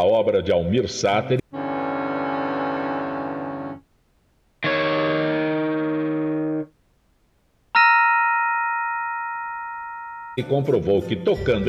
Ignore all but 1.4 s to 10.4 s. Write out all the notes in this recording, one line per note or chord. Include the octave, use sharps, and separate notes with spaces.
E2 G2 D3 C#4
D#3 C#5
A#5 E6 F6 A#6 D#7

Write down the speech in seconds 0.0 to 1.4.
obra de Almir Sater